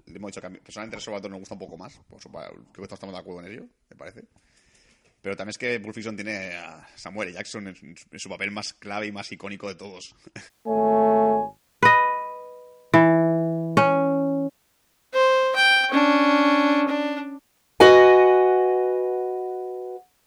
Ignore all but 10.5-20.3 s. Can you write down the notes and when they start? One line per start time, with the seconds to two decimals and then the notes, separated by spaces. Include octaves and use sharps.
10.66 G#1 A3 C#5 G#5
11.83 B4 D#5
12.94 E3
13.77 C#4
15.13 C5
15.55 G5
15.90 C#4 D4
16.88 D4
17.80 F#4 B4 D#5 F#5 G#5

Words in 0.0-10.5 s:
Le hemos dicho que a mí, personalmente Reservoir nos gusta un poco más. Por pa- creo que estamos de acuerdo en ello, me parece. Pero también es que Pulp Fiction tiene a Samuel L. Jackson en, su papel más clave y más icónico de todos.